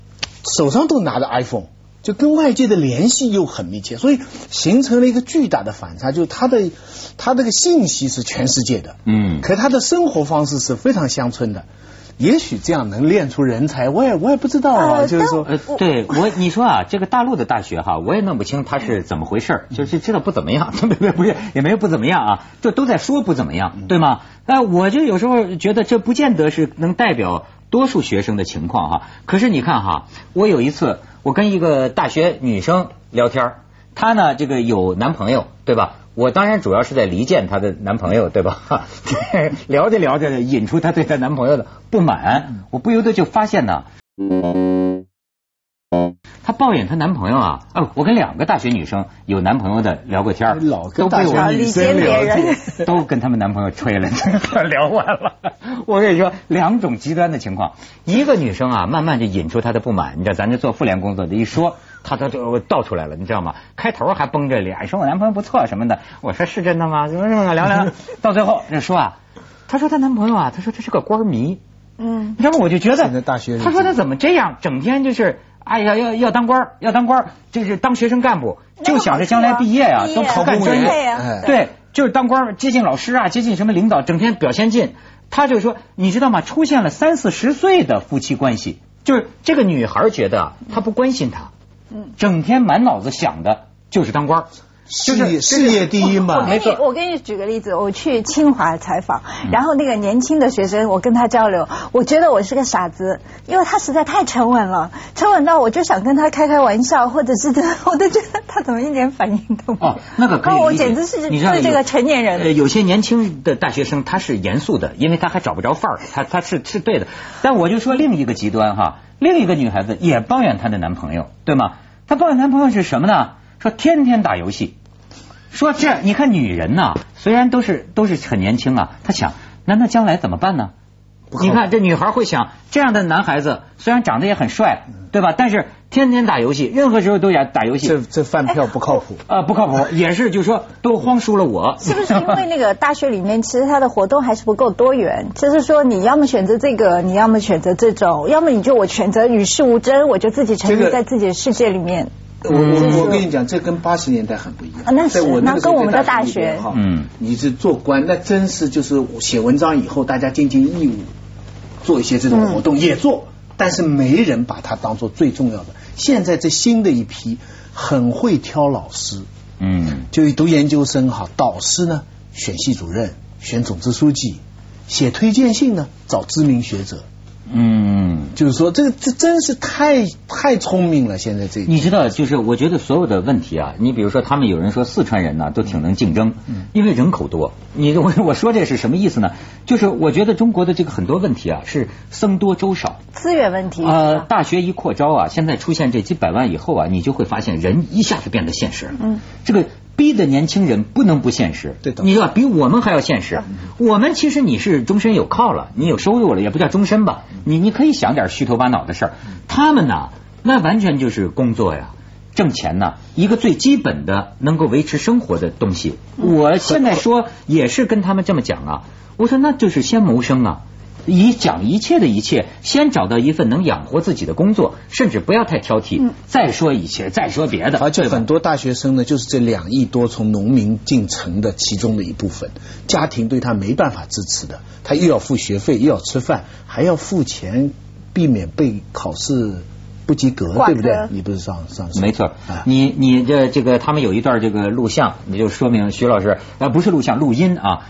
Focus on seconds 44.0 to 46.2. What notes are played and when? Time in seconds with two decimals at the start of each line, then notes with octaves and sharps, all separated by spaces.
44.19 G2
44.30 F#2
44.42 F2
44.54 F#2
45.92 F2